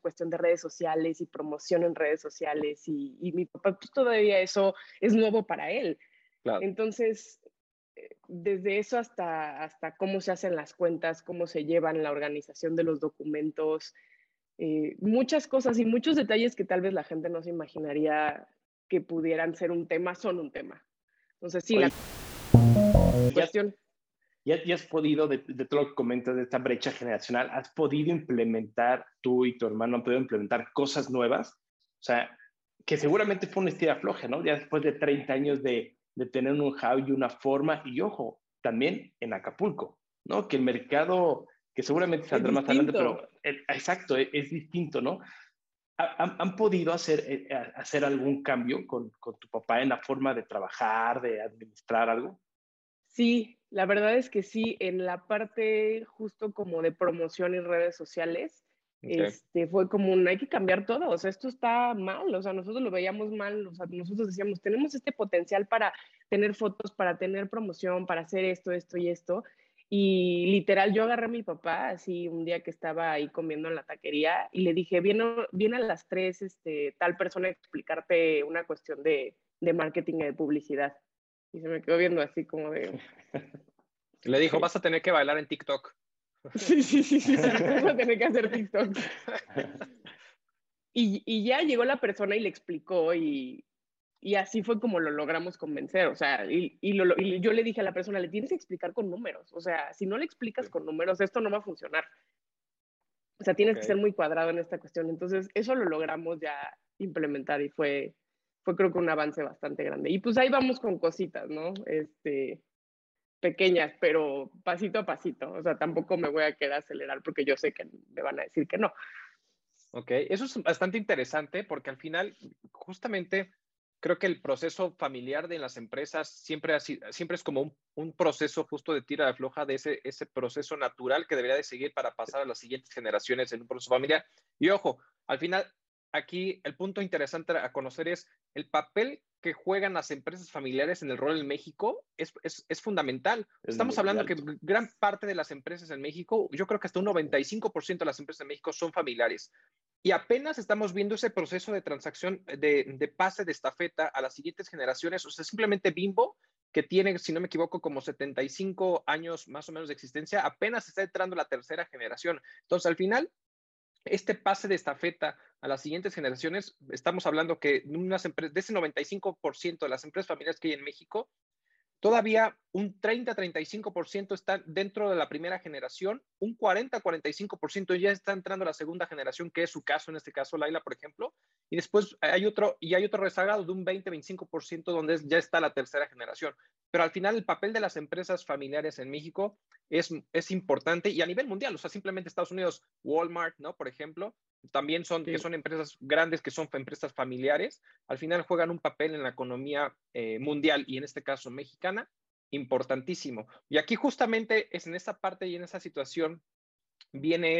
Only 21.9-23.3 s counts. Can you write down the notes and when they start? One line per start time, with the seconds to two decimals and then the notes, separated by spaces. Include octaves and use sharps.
22.54 A#2
22.76 G#3
22.94 F1
23.13 B2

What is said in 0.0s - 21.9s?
cuestión de redes sociales y promoción en redes sociales y, y mi papá pues todavía eso es nuevo para él. Entonces, eh, desde eso hasta, hasta cómo se hacen las cuentas, cómo se llevan la organización de los documentos, eh, muchas cosas y muchos detalles que tal vez la gente no se imaginaría que pudieran ser un tema, son un tema. Entonces, sí, la